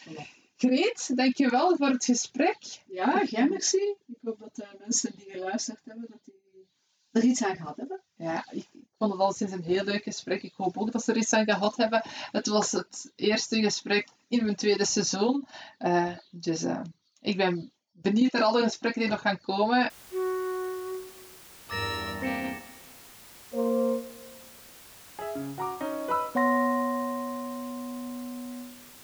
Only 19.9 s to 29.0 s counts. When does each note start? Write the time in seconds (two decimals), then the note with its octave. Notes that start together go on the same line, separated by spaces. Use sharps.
20.12 F#4
21.70 E2 G2 A#4 D6 E6 A6 A#6
22.22 A#3 C4 G4 A#6 C#7 E7
23.53 A#3 C5
25.19 G#4 E5
25.35 C#3
25.58 F#4 A#5 D6
25.81 C#4 D#4
26.08 B4 D#5 B5 E6
26.35 B3 C#5 F#5 C6 A#6